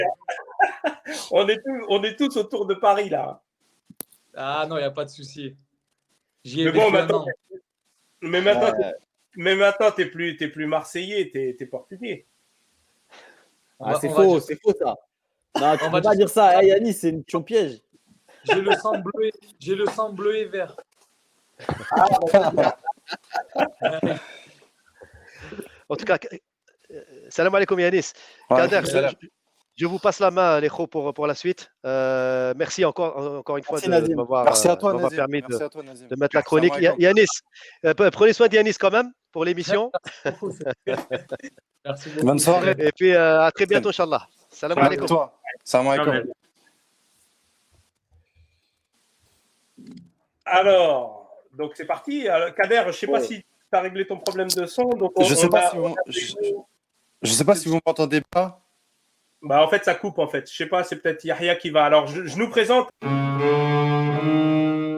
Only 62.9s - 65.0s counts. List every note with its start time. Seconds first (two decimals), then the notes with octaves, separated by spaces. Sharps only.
63.02 C#3
63.39 D3
64.14 D#3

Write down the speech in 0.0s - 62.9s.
Hein. on, est tous, on est tous autour de Paris, là. Ah non, il n'y a pas de souci. J'y ai mais bon, maintenant, mais maintenant, mais maintenant, t'es plus, es plus Marseillais, t'es es portugais. Ah, c'est faux, c'est faux ça. Non, tu ne peux pas dire ça. Hey, Yannis, c'est une piège. J'ai le sang bleu, j'ai le sang bleu et vert. en tout cas, euh, salam alaikum Yanis. Kader, je, vous passe la main, les pour, pour la suite. Euh, merci encore, encore une fois merci de, m'avoir permis de, de, mettre la chronique. Yanis, euh, prenez soin d'Yanis quand même pour l'émission. merci beaucoup. Bonne soirée. Et puis à très bientôt, Inch'Allah. Salam alaikum. Salam alaikum. Alors, donc c'est parti. Kader, je ne sais pas si tu as réglé ton problème de son. Donc je ne sais, pas si vous... je... sais pas si vous m'entendez pas. Bah, en fait, ça coupe, en fait. Je sais pas, c'est peut-être Yahya qui va. Alors, je, nous présente.